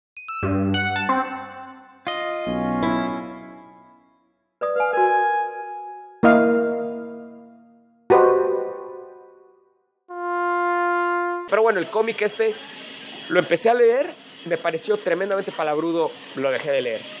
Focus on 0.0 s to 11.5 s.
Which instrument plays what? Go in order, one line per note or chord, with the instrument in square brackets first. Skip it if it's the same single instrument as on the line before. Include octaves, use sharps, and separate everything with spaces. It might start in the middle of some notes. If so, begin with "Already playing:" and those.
[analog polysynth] D#7
E6
G2
F#5
A5
C4
[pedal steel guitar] F4 D#5
[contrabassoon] B1 [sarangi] C#4
[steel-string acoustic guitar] E4
[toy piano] B4 D5 D#6
[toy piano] B4 G#5 [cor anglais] F5
[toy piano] F#4 A#4 [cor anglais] G#5
[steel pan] A#3 E4 D#5 F5
F#4 G4 B4 C5 D#5
[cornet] F4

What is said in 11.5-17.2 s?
Pero bueno, el cómic este lo empecé a leer, me pareció tremendamente palabrudo, lo dejé de leer.